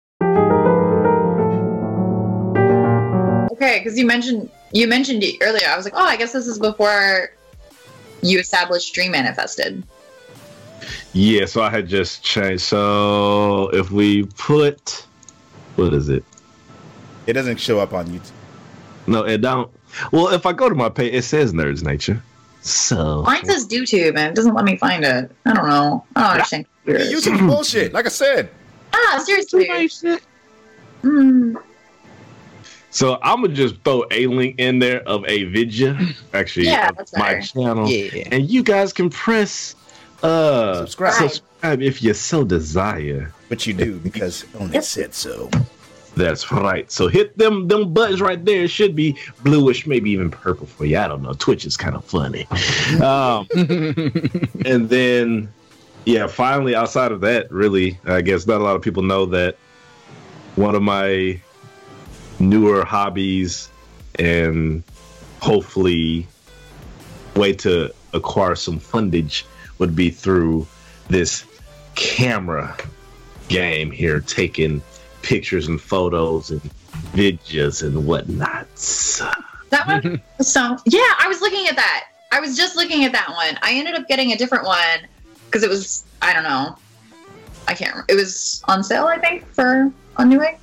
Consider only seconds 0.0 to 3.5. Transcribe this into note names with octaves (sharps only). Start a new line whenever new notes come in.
F3 G4
G#2 G#4
G#2 A#4
F3 B4
G#2 A#4
G#2 A4
F3 A#4
F3
A2 A4
F#3
A2
A2
F#3
A2
F#3
F#3
A#2 G4
A#2
A#2
A#2
F#3
A#2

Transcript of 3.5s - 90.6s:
Okay, because you mentioned you mentioned it earlier. I was like, oh, I guess this is before you established Dream Manifested. Yeah, so I had just changed. So if we put, what is it? It doesn't show up on YouTube. No, it don't. Well, if I go to my page, it says Nerds Nature. So Mine says DoTube, and it doesn't let me find it. I don't know. I don't understand. computers. YouTube's bullshit. Like I said. Ah, seriously. Mm. So I'm gonna just throw a link in there of a video, actually, Yeah, of that's my better. channel, Yeah. and you guys can press uh Subscribe. subscribe if you so desire. But you do because only said so. That's right. So hit them them buttons right there. It should be bluish, maybe even purple for you. I don't know. Twitch is kind of funny. Um, and then, yeah, finally, outside of that, really, I guess not a lot of people know that one of my newer hobbies and hopefully way to acquire some fundage would be through this camera game here, taking pictures and photos and videos and whatnot. That one. so yeah, I was looking at that. I was just looking at that one. I ended up getting a different one because it was. I don't know. I can't. remember. It was on sale, I think, for on Newegg.